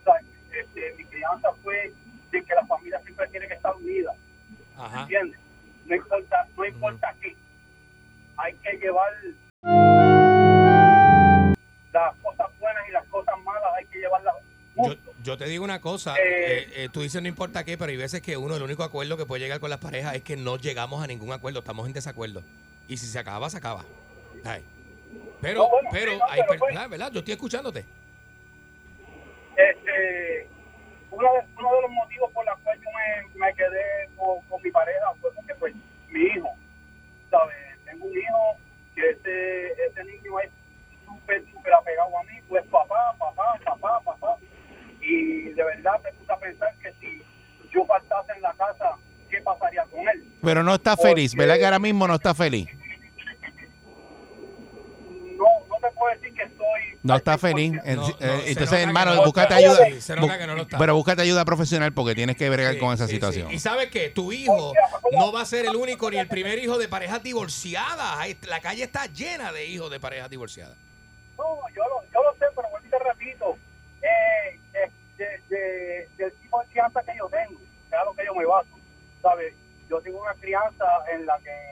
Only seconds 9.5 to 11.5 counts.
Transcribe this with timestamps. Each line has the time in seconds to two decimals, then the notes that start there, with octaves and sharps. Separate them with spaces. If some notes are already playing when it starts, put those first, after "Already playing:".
9.65 G#2 D#3 G#3 F4 F5
9.98 F#4 F#5
10.32 G#2 E3 G#3
10.65 G4 G5
10.99 F2 D3 G3